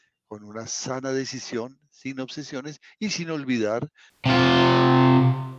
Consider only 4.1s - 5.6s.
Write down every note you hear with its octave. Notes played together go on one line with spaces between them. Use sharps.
C3 F4